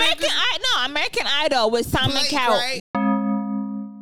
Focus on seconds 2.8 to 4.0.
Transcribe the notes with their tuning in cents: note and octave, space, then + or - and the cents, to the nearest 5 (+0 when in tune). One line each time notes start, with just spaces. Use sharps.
G#3 +0 C4 +40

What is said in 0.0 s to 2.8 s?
American Idol. No, American Idol with Simon Blake, Cowell. right?